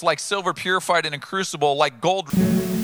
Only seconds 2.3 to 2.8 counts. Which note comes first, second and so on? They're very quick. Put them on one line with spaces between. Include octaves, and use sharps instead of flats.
G3 F#3 A3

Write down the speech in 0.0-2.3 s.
like silver purified in a crucible, like gold